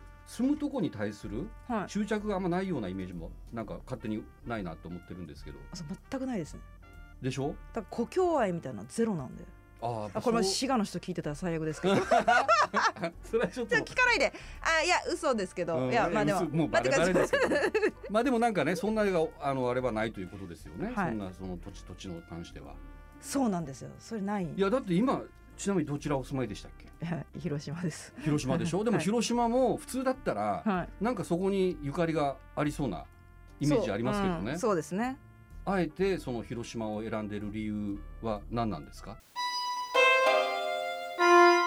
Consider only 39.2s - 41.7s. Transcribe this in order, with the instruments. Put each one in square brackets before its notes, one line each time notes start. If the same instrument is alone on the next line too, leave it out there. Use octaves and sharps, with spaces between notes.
[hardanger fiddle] B5
[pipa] B4 E5 C6 [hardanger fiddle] C5
[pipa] C4 G4 D#5 [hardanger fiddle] F5
[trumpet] F4 [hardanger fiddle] B5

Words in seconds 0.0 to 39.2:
住むとこに対するはい。執着があんまないようなイメージもなんか勝手にないなと思ってるんですけどあそう全くないですね。でしょ？だから故郷愛みたいなのゼロなんで。あーあこれも滋賀の人聞いてたら最悪ですけど。それはちょっと聞かないで。あいや嘘ですけど。うんいやまあでも嘘もうバレバレですけどまあでもなんかねそんながあのあれはないということですよね、はいそんなその土地土地の関してはそうなんですよ。それない。いやだって今ちなみにどちらお住まいでしたっけ？広島です。広島でしょ？でもはい広島も普通だったら、はい。なんかそこにゆかりがありそうなイメージありますけどね、そううんそうですね。あえてその広島を選んでる理由は何なんですか？